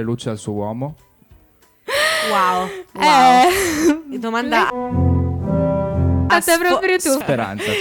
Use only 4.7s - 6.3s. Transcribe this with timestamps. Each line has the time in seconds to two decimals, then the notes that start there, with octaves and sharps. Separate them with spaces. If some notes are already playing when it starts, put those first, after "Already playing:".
Already playing: B3
4.91 F2 C3
5.40 E2 C3 G3
5.90 F2 C3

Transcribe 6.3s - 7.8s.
a sfo- proprio tu. Speranza.